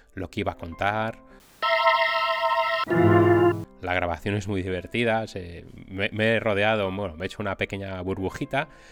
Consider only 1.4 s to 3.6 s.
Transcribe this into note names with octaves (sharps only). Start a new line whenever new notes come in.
E5 A#5 C6
G#2 B2 E3 F4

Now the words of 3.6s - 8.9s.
La grabación es muy divertida. me, he rodeado, bueno, me he hecho una pequeña burbujita